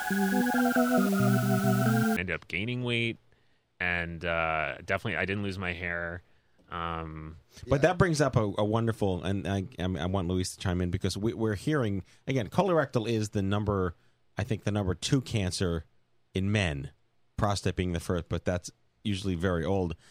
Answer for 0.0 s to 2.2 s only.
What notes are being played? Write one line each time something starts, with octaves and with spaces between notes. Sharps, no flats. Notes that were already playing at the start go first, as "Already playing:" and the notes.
Already playing: F#5 G#5
G3
B3
F#5
B3 F5 G5
F5
B3 E5 F#5
G3 D#5 F5
D#5 F5
B2
E5 F#5
G3
B2
A3 F5 G5